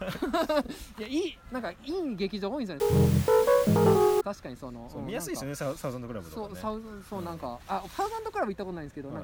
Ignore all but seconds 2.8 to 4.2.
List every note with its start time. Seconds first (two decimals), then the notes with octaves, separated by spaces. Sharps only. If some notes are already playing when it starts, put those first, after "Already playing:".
Already playing: G#4 A#4
2.90 F2 C3 D#3 G3
3.28 A4 B4
3.47 B4 C#5
3.67 G#2 E3 G#3
3.76 G#4 A#4
3.86 G4 A4
3.95 F#4 G#4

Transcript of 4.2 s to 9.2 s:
確かにその見やすいですよねねサウサウザンドクラブとかね。そうサウそうなんかあサウザンドクラブ行ったことないんですけど、はい。